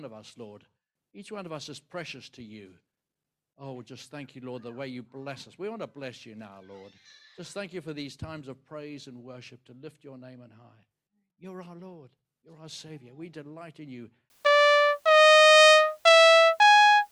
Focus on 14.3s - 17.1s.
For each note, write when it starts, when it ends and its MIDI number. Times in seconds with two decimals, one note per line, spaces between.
14.46 14.92 74
15.07 15.92 75
16.06 16.51 76
16.60 17.00 80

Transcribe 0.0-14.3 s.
of us, Lord. Each one of us is precious to you. Oh, just thank you, Lord, the way you bless us. We want to bless you now, Lord. Just thank you for these times of praise and worship to lift your name on high. You're our Lord. You're our Savior. We delight in you